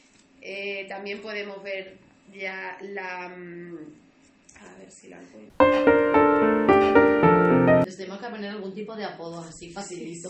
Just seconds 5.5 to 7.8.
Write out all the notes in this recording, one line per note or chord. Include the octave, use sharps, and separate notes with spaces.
D4 C5
D4 A#4
D4 A4
A3
D4 G4
D4 A#4
F3 A4
C3
D#5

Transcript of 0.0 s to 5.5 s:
eh, también podemos ver ya la... Mm, a ver si la encuentro.